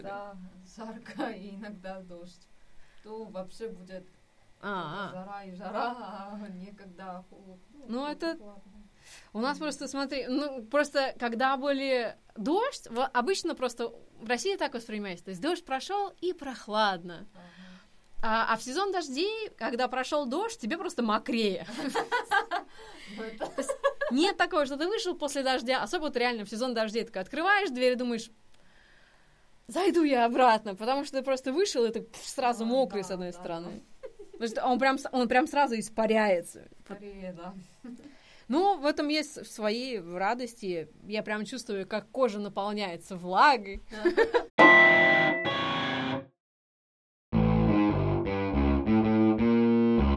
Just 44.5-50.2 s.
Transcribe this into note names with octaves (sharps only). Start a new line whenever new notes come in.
F3 C4 D#4 E5
C3 C#5
A1
G#2
G1
G2
C#2
A2
A2
A#2
C#2